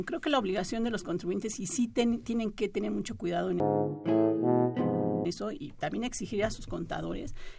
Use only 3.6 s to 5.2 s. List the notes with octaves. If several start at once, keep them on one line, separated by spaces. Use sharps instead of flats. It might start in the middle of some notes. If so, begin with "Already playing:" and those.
Already playing: G#2 D3 G#3 B3 F4 A4
A2 E3 A3 E4 G#4
B2
E2 G#2 C3 F3 B3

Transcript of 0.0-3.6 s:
Creo que la obligación de los contribuyentes, y sí tienen que tener mucho cuidado en